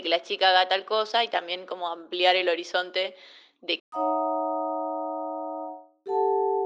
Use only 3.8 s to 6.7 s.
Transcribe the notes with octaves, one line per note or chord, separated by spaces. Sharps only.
D#4 C#5 E5 F#5 A#5 D#6
G4 A4 F#5 A5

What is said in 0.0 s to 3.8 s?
que la chica haga tal cosa y también como ampliar el horizonte de